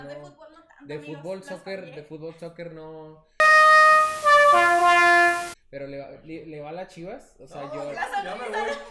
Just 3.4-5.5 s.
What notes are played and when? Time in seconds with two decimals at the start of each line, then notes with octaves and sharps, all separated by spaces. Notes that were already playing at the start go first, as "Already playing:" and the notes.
Already playing: D#5
4.24 D5
4.52 F4
4.80 F4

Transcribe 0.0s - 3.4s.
No, de fútbol no tanto. de amigos, fútbol, soccer, de fútbol, soccer no.